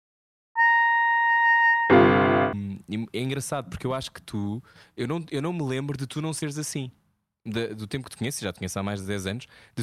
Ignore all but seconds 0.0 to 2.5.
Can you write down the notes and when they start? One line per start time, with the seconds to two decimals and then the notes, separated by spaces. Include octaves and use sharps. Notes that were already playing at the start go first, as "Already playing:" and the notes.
0.58 A#5
1.90 G1 C3 F4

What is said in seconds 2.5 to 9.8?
e é engraçado porque eu acho que tu. Eu não, eu não me lembro de tu não seres assim. Da- do tempo que te conheço, já te conheço há mais de 10 anos, de